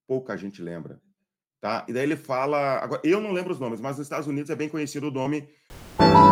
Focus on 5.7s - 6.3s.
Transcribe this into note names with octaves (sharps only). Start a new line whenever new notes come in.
G2 E3 A3 C#4 A5
B5